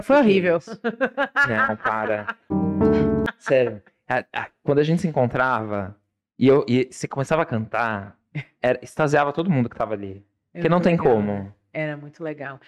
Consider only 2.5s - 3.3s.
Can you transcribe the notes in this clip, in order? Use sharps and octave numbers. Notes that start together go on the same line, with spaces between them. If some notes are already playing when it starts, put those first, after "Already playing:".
Already playing: F#2 D#3 G3
F#2
D2 A3
C#3